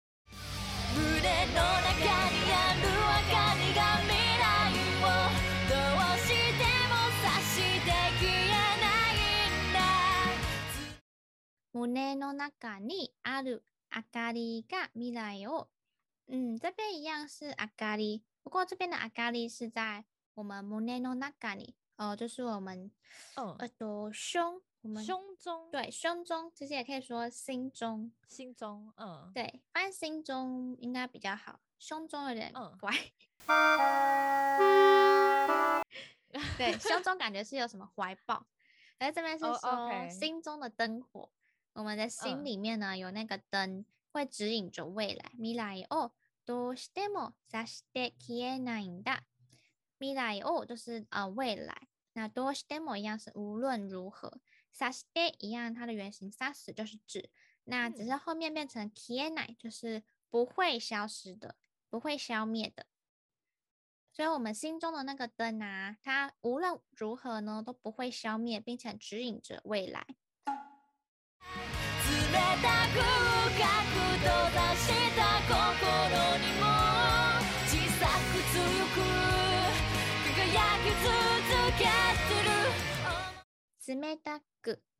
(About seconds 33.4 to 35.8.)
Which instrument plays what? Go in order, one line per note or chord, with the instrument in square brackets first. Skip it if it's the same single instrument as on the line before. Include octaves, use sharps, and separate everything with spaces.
[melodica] D#4 F5 D6
C#4
[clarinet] G4
[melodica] D4 E4